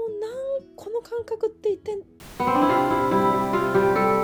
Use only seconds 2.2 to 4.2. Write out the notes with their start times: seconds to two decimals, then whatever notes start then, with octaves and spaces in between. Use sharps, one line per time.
2.40 B3
2.47 C4
2.55 D4
2.62 E4
2.69 C3 F4
2.90 C3 E4
3.11 G3 E4
3.33 G3
3.53 C3 F4
3.74 G3 G4
3.95 G3 A4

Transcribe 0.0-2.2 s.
なんこの感覚って一体